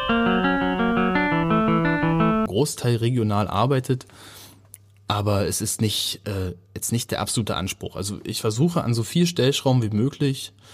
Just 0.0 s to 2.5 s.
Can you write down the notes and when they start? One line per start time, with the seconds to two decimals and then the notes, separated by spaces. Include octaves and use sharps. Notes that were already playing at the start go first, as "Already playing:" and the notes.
Already playing: C5 D5
0.09 A#3
0.26 F#3
0.44 C#4
0.61 F#3
0.79 A#3
0.97 F#3
1.15 D4
1.32 E3
1.50 A3
1.68 E3
1.85 D4
2.03 E3
2.20 A3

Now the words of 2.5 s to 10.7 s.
Großteil regional arbeitet aber es ist nicht äh, jetzt nicht der absolute Anspruch. Also ich versuche an so viel Stellschrauben wie möglich